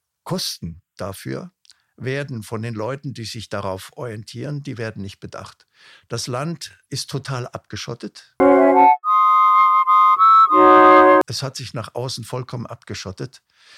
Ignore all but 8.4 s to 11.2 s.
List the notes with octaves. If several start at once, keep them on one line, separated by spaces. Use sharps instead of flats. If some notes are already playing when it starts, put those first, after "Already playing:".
Already playing: C#4 F#4 C5
F#5
E5 G#5
F#5 A5
C6 D#6
C6 D#6
C#6 E6
D#4 F#4 C#5 C6 D#6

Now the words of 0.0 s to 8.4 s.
Kosten dafür werden von den Leuten, die sich darauf orientieren, die werden nicht bedacht. Das Land ist total abgeschottet.